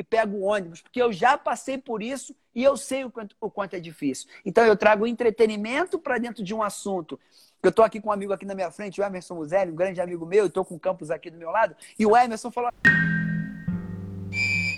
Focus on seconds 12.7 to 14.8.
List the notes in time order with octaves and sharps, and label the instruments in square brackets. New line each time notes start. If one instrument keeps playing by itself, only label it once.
[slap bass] E3 G#3 C4 [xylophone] G6 A#6
[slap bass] G2 F3
[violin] D7 D#7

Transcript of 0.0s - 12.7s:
pega o ônibus, porque eu já passei por isso e eu sei o quanto, o quanto é difícil. Então eu trago entretenimento para dentro de um assunto. Eu estou aqui com um amigo aqui na minha frente, o Emerson Muzelli, um grande amigo meu, eu estou com o campus aqui do meu lado, e o Emerson falou